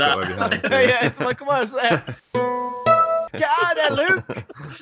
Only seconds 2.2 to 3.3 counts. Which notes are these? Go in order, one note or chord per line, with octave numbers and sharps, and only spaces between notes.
B3
E5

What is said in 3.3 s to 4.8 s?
Get out of there, Luke!